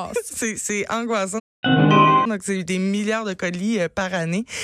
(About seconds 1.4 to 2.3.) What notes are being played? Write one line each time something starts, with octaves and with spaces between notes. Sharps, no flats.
D#3 C4 F#5
D#3 G#3 D4
E4 G4 D#5 C6
C5